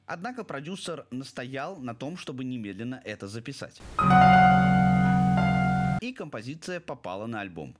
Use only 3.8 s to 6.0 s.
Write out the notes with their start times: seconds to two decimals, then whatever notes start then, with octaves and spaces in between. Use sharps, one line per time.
3.99 D#2 C#3 F#3 C4 D#6
4.10 F#5
4.21 F5
4.33 F#5
5.37 F5
5.84 D#3